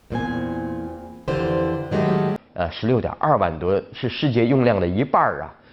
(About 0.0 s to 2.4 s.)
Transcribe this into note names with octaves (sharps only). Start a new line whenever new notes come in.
E2 A#2 C4 G#5
F2 D3 E3 F4 G4 C5
D#3 F#3 G#3 A3 G4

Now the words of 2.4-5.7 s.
呃十六点二万吨，是世界用量的一半啊。